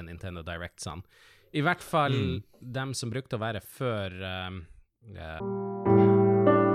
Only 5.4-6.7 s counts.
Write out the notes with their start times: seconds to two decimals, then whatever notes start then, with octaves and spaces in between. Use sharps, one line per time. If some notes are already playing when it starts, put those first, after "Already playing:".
Already playing: A#2 G3
5.85 A2 G3
6.47 D4